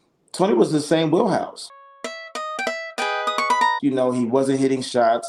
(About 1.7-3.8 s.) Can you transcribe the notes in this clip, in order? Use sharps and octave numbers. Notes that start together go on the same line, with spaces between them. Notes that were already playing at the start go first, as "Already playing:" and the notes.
Already playing: C#5
E5
D#5
G5
E5
G#4 B4 D#5 G5
D#6
C#6
B5
A#5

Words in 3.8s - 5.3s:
You know, he wasn't hitting shots.